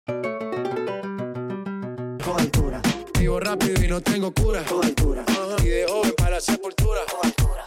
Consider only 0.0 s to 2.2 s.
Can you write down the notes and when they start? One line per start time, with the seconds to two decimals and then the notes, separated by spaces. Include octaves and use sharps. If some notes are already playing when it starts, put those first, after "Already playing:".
0.08 B2 D5
0.24 A3 C#5
0.41 A3
0.52 B2 F#4
0.65 G4
0.71 B2
0.76 A4
0.87 G3 B4
1.03 G3
1.18 B2
1.35 B2
1.50 G3
1.66 G3
1.82 B2
1.98 B2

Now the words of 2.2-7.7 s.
Con altura. Vivo rápido y no tengo cura. Con altura. Y de joven para la sepultura.